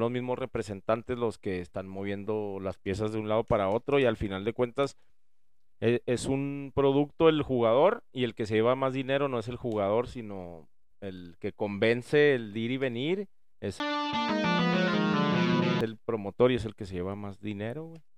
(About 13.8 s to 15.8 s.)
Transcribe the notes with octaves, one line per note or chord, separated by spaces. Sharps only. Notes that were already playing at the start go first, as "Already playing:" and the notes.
Already playing: D4
A#3 D4
G#3 D#4
F3 D4
F3 B3
F#3 G#3
F3
D#3 G#3
G#3
D3 F#3
B2 F3
D#3
B2